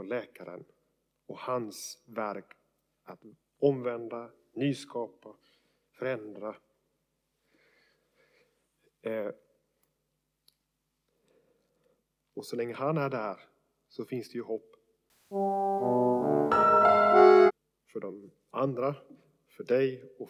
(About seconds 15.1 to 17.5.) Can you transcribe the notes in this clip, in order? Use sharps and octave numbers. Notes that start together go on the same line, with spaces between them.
G3
B2
D2
G#3 A#4 E6
E5 F5
F#4 G#4 F#5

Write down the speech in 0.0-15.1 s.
läkaren och hans verk att omvända, nyskapa, förändra. Eh, och så länge han är där så finns det ju hopp